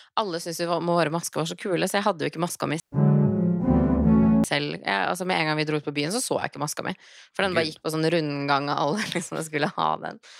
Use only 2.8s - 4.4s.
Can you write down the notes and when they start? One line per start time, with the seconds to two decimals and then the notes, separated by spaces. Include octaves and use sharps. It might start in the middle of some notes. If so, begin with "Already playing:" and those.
2.95 D3 E3 F#3 G#3
3.33 A2 F3
3.63 D2 E3 G3 B3 C4
4.03 E3 F#3 A3 C#4